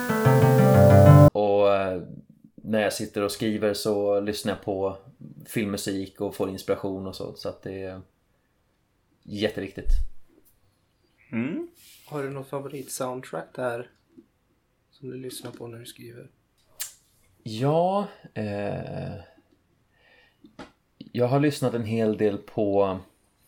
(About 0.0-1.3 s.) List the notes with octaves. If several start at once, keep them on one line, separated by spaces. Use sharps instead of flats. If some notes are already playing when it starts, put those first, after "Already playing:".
Already playing: B3
A3
C3
C3
G3
G2
G2
D3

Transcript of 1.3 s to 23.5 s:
Och eh, när jag sitter och skriver så lyssnar jag på filmmusik och får inspiration och så. Så att det är jätteviktigt. Mm. Har du något favorit-soundtrack där? Som du lyssnar på när du skriver? Ja, eh, jag har lyssnat en hel del på